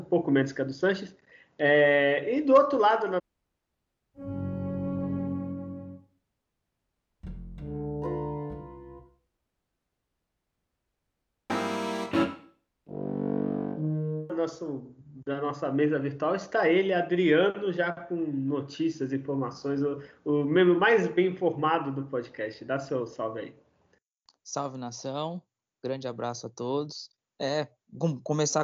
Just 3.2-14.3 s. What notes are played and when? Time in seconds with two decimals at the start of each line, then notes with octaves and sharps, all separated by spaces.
4.19 F#1 G2 C#4
7.23 F1 F2
7.58 C#2 D3
8.02 F4 B4 A#5
8.50 C2 C#3
11.50 G#2 F3 G3 A#3 C4 E4
12.13 F#2 A2 E3 C#4 D4 E4
12.88 G1
13.77 D#3